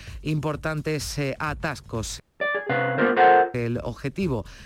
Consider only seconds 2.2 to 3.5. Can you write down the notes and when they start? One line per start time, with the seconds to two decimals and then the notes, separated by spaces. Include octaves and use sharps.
2.41 D5
2.55 G#4
2.69 C3 C#4 B4 F5
2.98 A#3 B3 D#4 F4 A#4 C5
3.16 F4 A4 A#4 C5 F#5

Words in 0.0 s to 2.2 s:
importantes eh, atascos.